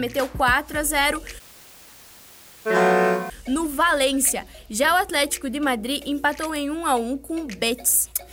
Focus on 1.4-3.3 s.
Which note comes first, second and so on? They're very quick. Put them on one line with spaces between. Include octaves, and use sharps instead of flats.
A3 F#3 F3 B3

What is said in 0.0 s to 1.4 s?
meteu 4 a 0